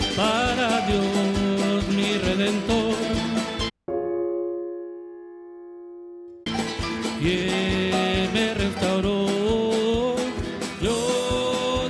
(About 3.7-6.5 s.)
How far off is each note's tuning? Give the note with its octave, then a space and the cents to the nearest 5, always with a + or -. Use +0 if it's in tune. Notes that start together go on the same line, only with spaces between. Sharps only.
F4 +0 G#4 +0 C#5 +0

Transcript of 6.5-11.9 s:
Quien me restauró, yo